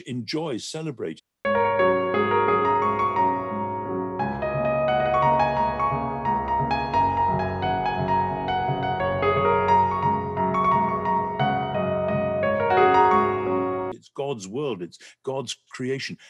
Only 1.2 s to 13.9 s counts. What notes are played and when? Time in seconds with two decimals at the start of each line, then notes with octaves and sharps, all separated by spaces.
1.45 G#2 C#5
1.55 A#4
1.65 C#5
1.79 F#3 C#4 C#5
2.14 G#2 G#4
2.31 A#4
2.48 F#3 C#4 G#4
2.65 A#5
2.82 G#2 C#6
2.99 C#6
3.16 F#3 C#4 A#5
3.50 G#2
3.85 F#3 C#4
4.19 C#2 G#5
4.42 D#5
4.54 C#3 A#3
4.65 D#5
4.88 C#2 F#5
5.00 D#5
5.06 F#5
5.14 C#6
5.22 C#3 A#3 A#5
5.39 G#5
5.56 C#2 A#5
5.79 C#6
5.91 C#3 A#3
6.25 C#2 A#5
6.48 A#5
6.60 C#3 A#3
6.71 G#5
6.94 F#1 A#5
7.17 A#5
7.28 F#2 C#3
7.39 G#5
7.62 F#1 F#5
7.86 G#5
7.97 F#2 C#3
8.08 A#5
8.31 F#1
8.48 F#5
8.65 F#2 C#3
8.83 F#5
8.99 F#1 C#5
9.22 G#4
9.34 F#2 C#3 C#5
9.45 A#4
9.68 F#2 A#5
9.91 C#6
10.02 C#3 G#3 A#5
10.37 F#2 A#5
10.54 C#6
10.64 C#6
10.71 C#3 G#3 A#5
10.89 C#6
11.05 F#2 A#5
11.39 C#3 G#3 F#5
11.74 F#2 D#5
12.08 C#3 G#3 D#5
12.43 G#2 C#5
12.60 A#4
12.70 F#4
12.77 F#3 C#4 G#4
12.94 A#5
13.11 G#2 C#6
13.45 F#3 C#4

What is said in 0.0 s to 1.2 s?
Enjoy, celebrate.